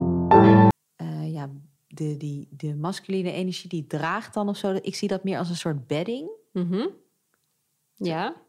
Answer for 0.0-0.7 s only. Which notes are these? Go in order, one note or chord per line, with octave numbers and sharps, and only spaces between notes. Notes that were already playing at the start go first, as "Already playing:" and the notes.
Already playing: F2 C3 F3
A2 G3 A5